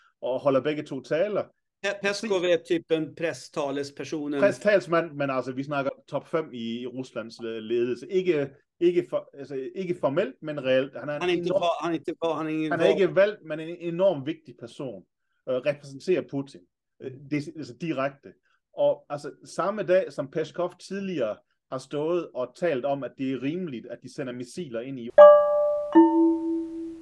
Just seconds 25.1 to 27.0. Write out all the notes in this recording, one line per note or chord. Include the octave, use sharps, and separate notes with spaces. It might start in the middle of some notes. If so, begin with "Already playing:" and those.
D5 G#5 C6 D6
E4 C6